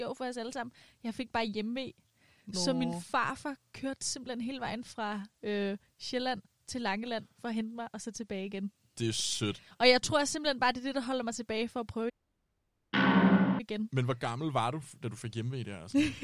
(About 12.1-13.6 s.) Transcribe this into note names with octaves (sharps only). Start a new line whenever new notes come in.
C2 F#2